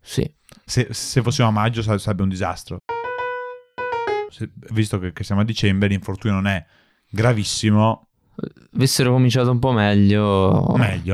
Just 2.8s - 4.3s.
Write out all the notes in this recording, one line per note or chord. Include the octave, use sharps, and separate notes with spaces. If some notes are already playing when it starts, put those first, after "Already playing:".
A#4
B4
B4
B4
A#4
G#4